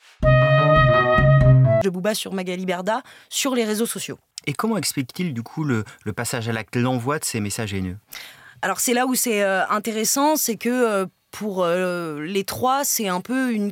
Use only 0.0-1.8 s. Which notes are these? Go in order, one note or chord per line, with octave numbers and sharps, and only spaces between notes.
C3 D#5
C#3
D3
C3
A#2
B2
C#3
C3
A2 E5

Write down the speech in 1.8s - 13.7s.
de Booba sur Magali Berda sur les réseaux sociaux. Et comment explique-t-il du coup le, passage à l'acte, l'envoi de ces messages haineux? Alors c'est là où c'est euh, intéressant, c'est que euh, pour euh, les trois, c'est un peu une